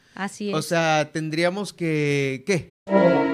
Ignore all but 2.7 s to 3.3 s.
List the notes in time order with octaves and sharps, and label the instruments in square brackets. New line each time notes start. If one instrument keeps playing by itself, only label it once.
[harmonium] G3 [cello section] C#4 E4 A#4
[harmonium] F3
D3